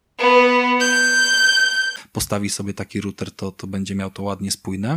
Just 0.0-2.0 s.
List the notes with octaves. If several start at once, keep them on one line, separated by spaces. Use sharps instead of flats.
B3
G6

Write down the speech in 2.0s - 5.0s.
postawi sobie taki router, to, to będzie miał to ładnie spójne